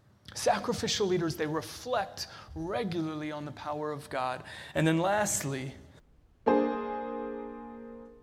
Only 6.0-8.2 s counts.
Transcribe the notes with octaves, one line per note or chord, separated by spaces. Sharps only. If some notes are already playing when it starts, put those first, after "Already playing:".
A#3 D4 G#4 C5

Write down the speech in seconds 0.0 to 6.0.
Sacrificial leaders, they reflect regularly on the power of God. And then lastly,